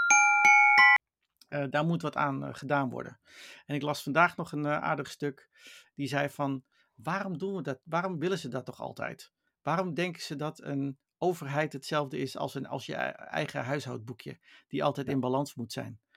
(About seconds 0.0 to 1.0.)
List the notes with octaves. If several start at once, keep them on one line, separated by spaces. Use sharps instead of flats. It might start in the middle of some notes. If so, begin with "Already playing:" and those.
Already playing: F6
G#5 D7
G#5 C#7
C6 B6